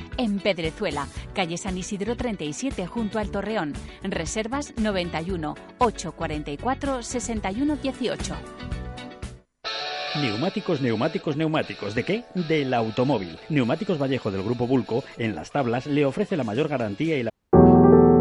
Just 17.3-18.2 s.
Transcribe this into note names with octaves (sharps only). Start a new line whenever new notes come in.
E2 B2 F#3 A3 G4
G4
G4
A4